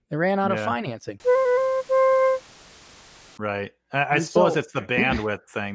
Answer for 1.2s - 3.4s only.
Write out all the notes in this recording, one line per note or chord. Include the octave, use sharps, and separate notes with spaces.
B4
C5
B4
C5
C5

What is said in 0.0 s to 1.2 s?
They ran out of financing.